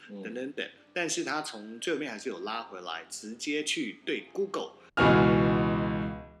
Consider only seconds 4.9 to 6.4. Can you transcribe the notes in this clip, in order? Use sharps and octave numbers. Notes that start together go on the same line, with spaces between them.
C#2 B2 E3 F#4 G#5 F6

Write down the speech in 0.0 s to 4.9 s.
等等等，但是他从最后面还是有拉回来，直接去对 Google，